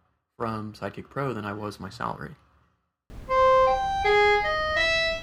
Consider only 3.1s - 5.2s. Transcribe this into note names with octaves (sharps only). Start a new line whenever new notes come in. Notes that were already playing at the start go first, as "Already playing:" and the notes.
C5
G5
G#4
D#5
E5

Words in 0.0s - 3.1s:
from Sidekiq Pro than I was my salary.